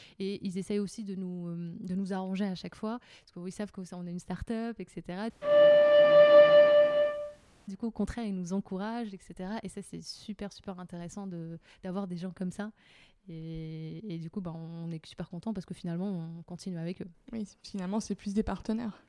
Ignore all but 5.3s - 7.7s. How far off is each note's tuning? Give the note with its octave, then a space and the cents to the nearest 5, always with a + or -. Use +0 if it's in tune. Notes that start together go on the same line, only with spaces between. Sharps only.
D5 +10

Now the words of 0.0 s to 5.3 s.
Et ils essayent aussi de nous, de nous arranger à chaque fois, parce qu'ils savent qu'on est une start-up, etc.